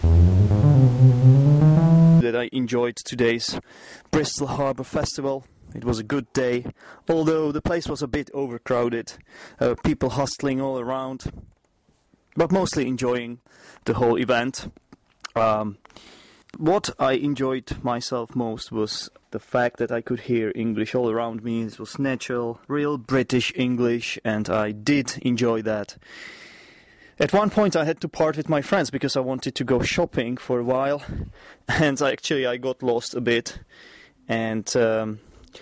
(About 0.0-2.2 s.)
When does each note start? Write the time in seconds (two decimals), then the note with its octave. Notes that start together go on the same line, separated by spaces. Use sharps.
0.04 E2
0.16 F2
0.28 F#2
0.39 G#2
0.51 G#2
0.63 D3
0.75 C3
0.86 B2
0.98 C3
1.10 B2
1.22 C3
1.34 C#3
1.46 D3
1.61 D#3
1.77 E3